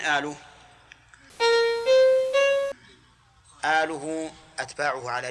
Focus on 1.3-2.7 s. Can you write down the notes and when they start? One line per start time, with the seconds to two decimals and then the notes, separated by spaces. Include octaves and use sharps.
1.40 A#4
1.86 C5
2.33 C#5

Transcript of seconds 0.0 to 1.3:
آله؟